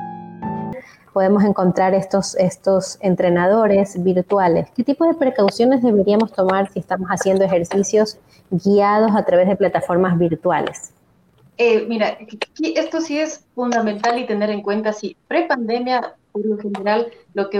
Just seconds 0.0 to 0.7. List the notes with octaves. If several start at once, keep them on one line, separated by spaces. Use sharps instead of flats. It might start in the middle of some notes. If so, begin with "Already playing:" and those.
Already playing: A2 F3 G5 G#5
A2 E3 G3 A5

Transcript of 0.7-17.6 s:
podemos encontrar estos, estos entrenadores virtuales. ¿Qué tipo de precauciones deberíamos tomar si estamos haciendo ejercicios guiados a través de plataformas virtuales? Eh, mira, esto sí es fundamental y tener en cuenta, si pre-pandemia, por lo general, lo que